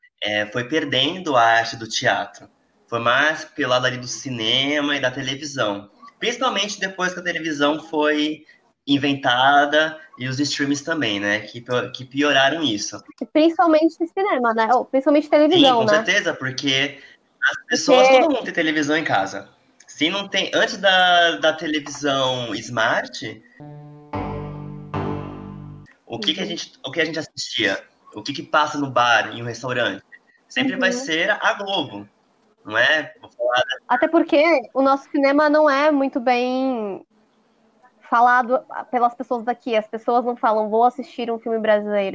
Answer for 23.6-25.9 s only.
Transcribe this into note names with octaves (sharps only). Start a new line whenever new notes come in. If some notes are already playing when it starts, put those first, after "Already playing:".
Already playing: D3
G1 G2 D3
G1 G2 D3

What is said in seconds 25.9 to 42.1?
o que, uhum. que a uhum. gente, o que a gente assistia? O que que passa no bar, em um restaurante? Sempre uhum. vai ser a Globo, não é? Até porque o nosso cinema não é muito bem falado pelas pessoas daqui. As pessoas não falam, vou assistir um filme brasileiro.